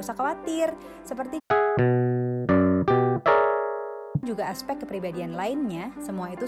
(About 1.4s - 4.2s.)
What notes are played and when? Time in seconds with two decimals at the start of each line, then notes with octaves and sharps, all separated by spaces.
1.50 G#4 E5 F#5
1.79 B2
2.49 F#2 D5
2.88 B2 G4
3.26 G#4 A#4 C#5 D5 E5